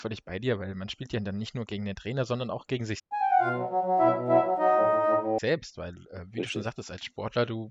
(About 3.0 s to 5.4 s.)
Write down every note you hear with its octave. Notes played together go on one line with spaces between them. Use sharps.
G#5
G5
F#5
B2 F4 F5
F#3
F#3
F#3
B2 E4 E5
B2
F#3 E4 E5
F#3
F#3 D#4 D#5
A2
A2
A2
A2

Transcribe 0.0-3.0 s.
völlig bei dir, weil man spielt ja dann nicht nur gegen den Trainer, sondern auch gegen sich